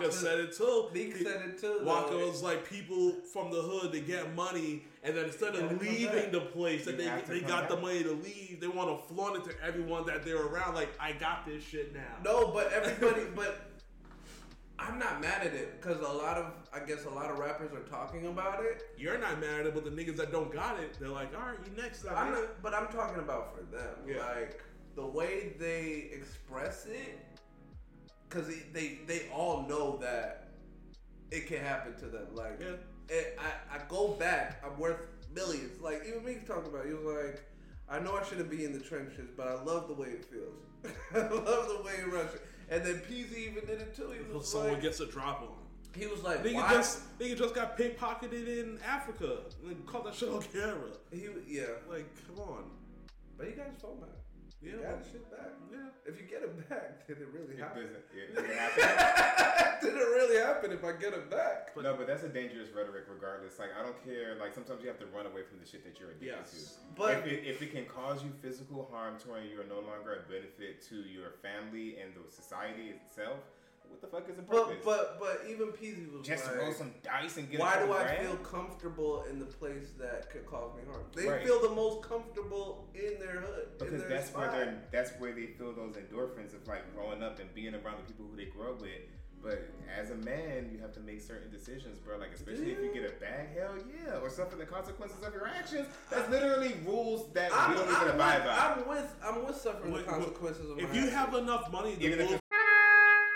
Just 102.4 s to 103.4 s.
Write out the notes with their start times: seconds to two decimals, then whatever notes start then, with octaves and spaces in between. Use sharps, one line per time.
102.52 G#4
102.58 A4
102.63 G#4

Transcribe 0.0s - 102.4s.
too. said it too. Meek said it too. though. Waka was like people from the hood to get money, and then instead of leaving the place that they they come got the money to leave, they want to flaunt it to everyone that they're around. Like I got this shit now. No, but everybody, but I'm not mad at it because a lot of, I guess, a lot of rappers are talking about it. You're not mad at it, but the niggas that don't got it, they're like, all right, you next. I'm not, but I'm talking about for them. Yeah. Like the way they express it, because they they all know that it can happen to them. Like, Yeah. it, I I go back. I'm worth millions. Like even me talking about. it, He was like. I know I shouldn't be in the trenches, but I love the way it feels. I love the way it rushes. And then Peasy even did it too. He Until was someone like, gets a drop on. 'em. he was like, Nigga why? just nigga just got pickpocketed in Africa. and caught that shit on camera. He yeah, Like, come on. but he got his phone back. Yeah. got his shit back. Yeah. If you get it back, then it really it happens. doesn't, it doesn't happen. did it really happen if I get it back? no, but that's a dangerous rhetoric regardless. Like, I don't care. Like, sometimes you have to run away from the shit that you're addicted Yes. to. But- if it, if it can cause you physical harm to where you are no longer a benefit to your family and the society itself, what the fuck is the purpose? But but but even Peasy was Just like, roll some dice and get it. why a do I grand? feel comfortable in the place that could cause me harm? They Right. feel the most comfortable in their hood. in Because their that's where they're that's where they feel those endorphins of like growing up and being around the people who they grew up with. But as a man, you have to make certain decisions, bro. Like especially if you get a bag, hell yeah, or suffer the consequences of your actions. That's literally rules that I'm, we don't I'm, with, abide by. I'm with I'm with suffering Wait, the consequences of if my you actions. have enough money to Even move